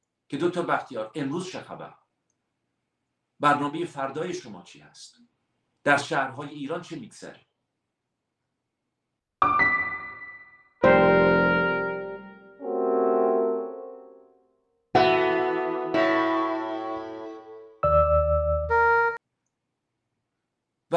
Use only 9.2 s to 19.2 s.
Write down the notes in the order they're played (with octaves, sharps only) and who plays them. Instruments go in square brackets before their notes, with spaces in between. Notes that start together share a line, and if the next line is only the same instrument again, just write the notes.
[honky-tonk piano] D6
B6
[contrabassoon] F1 [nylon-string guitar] G3 [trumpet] A#4 [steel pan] C5
[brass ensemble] A3 C4 C#4 F#4 G4 A#4
[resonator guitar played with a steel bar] E3 [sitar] B3 [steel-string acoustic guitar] F#4 A4 E5 [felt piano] F#5
[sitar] A2 [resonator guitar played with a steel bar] E4
[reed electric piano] D#2 D5 E6
[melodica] A#4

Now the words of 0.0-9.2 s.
که دکتر بختیار امروز چه خبر؟ برنامه فردای شما چی هست؟ در شهرهای ایران چه میگذره؟